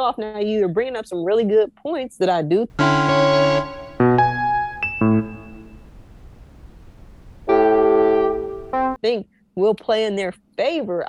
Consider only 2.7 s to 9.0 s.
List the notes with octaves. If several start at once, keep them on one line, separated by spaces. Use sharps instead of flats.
D3 C#4 E4 G5 C6 F6
C#5
B2
G#5
E7
A2
A2 G4
C4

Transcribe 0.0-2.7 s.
off. Now you're bringing up some really good points that I do